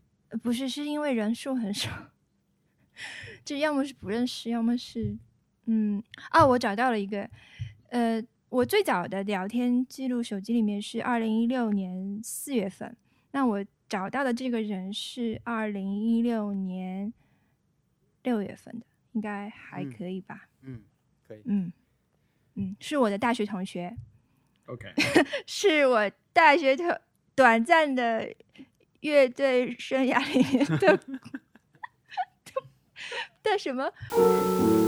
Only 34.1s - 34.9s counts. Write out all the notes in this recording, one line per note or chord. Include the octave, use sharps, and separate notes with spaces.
A#4
F#3 A4
F#3
A2